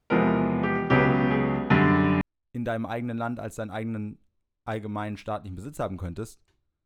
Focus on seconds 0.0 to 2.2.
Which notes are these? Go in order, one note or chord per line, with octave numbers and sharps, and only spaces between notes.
E2 C3 F3 G#3 B3 A#4
G4
C#2 C#3 F#3 B3 G4
G#4
F#2 D3 G3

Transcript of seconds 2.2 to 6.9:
in deinem eigenen Land als deinen eigenen allgemeinen staatlichen Besitz haben könntest.